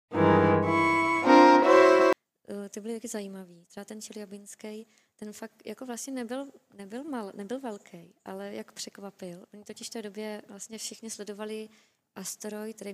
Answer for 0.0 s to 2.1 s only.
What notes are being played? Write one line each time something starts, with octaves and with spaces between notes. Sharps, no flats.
G2 D#3 E3 G#3
E4 C#6
C4 D4 F4 A#4 C5
E4 F#4 C5 C#5 E5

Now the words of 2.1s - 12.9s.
Eh, Ty byly taky zajímavý. Třeba ten Čeliabinský, ten fakt jako vlastně nebyl, nebyl, mal, nebyl velký, ale jak překvapil. Oni totiž v té době vlastně všichni sledovali asteroid, který